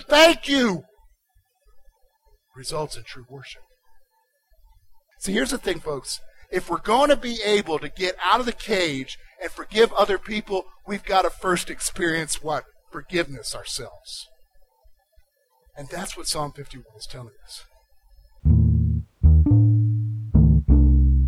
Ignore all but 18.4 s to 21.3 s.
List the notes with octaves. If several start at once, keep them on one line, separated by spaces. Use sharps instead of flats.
D#2 A2
D#2 D#3
A2 D4
C#2 G#2 D#3 A3
C2 A3 C#4 D4